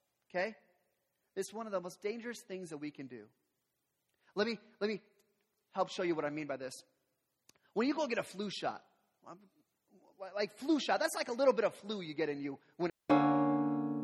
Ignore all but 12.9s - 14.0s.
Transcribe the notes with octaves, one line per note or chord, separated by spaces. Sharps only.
D3 A#3 C#4